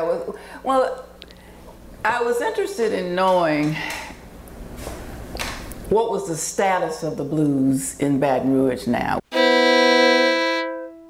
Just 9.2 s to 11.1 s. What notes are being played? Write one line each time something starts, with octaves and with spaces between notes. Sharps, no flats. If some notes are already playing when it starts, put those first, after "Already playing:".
B3 E4 C5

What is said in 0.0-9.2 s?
Well, well, I was interested in knowing what was the status of the blues in Baton Rouge now.